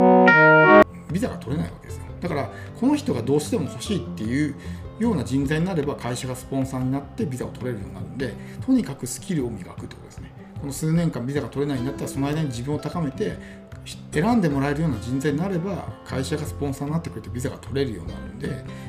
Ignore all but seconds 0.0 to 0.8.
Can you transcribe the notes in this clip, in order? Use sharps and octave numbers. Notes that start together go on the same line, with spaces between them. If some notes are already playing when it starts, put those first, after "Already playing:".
Already playing: F#3 B3
D#3 A#4
G#3 D#4 F#4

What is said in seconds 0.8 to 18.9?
ビザが取れないわけですよ。だからこの人がどうしても欲しいっていうような人材になれば会社がスポンサーになってビザを取れるようになるんでとにかくスキルを磨くってことですね。この数年間ビザが取れないんだったらその間に自分を高めて選んでもらえるような人材になれば会社がスポンサーになってくれてビザが取れるようになるんで